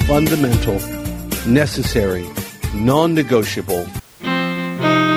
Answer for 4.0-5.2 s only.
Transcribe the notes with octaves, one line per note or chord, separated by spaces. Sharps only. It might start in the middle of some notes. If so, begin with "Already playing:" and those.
F3 C4
C3 F3 D#4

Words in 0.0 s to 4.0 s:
fundamental, necessary, non negotiable,